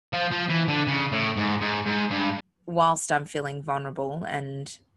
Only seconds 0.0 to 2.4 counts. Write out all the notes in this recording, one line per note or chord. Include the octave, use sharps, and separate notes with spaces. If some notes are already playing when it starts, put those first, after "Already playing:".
F3
F3
E3
D3
C#3
A2
G#2
G#2
G#2
G2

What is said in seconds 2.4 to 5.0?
whilst I'm feeling vulnerable and